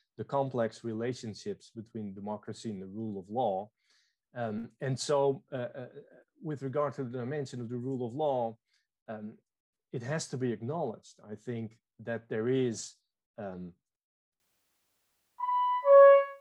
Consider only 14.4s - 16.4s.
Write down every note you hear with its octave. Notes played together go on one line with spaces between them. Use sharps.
B5
C#5